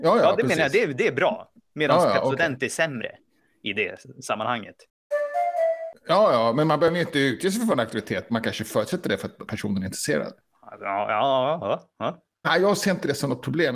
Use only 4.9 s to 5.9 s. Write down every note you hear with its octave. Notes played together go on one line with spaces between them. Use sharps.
D5
F5
E5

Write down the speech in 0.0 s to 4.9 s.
Ja, ja, Ja, det menar jag. precis. Det är, det är bra. Medan Ja, ja, Pepsodent är sämre i det sammanhanget.